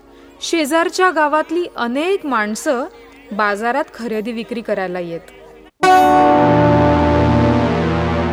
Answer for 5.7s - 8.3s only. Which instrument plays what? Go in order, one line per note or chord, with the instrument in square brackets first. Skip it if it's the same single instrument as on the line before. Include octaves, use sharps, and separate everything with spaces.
[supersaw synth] E2 A#2 [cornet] D4 [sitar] F#4